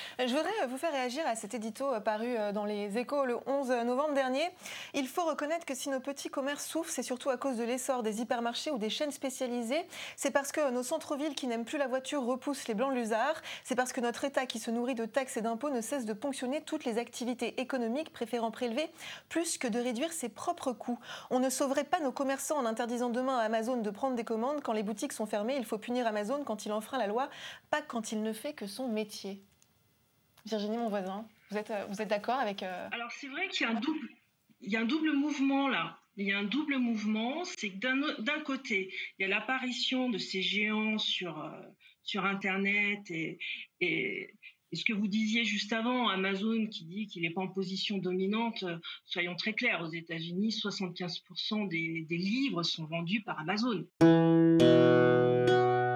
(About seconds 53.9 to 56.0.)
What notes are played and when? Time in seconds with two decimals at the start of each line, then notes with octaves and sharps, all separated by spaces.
54.01 E3
54.60 B2
55.47 F#4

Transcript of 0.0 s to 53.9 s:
Je voudrais vous faire réagir à cet édito paru dans les Échos le 11 novembre dernier. Il faut reconnaître que si nos petits commerces souffrent, c'est surtout à cause de l'essor des hypermarchés ou des chaînes spécialisées. C'est parce que nos centre-ville qui n'aiment plus la voiture repousse les blancs lusards. C'est parce que notre État, qui se nourrit de taxes et d'impôts, ne cesse de ponctionner toutes les activités économiques, préférant prélever plus que de réduire ses propres coûts. On ne sauverait pas nos commerçants en interdisant demain à Amazon de prendre des commandes. Quand les boutiques sont fermées, il faut punir Amazon quand il enfreint la loi, pas quand il ne fait que son métier. Virginie, mon voisin, vous êtes, euh, d'accord avec... Euh, Alors c'est vrai qu'il y a un double mouvement là il y a un double mouvement, c'est que d'un côté, il y a l'apparition de ces géants sur, euh, sur Internet et, et, ce que vous disiez juste avant, Amazon qui dit qu'il n'est pas en position dominante, euh, soyons très clairs, aux États-Unis, 75% des, des, livres sont vendus par Amazon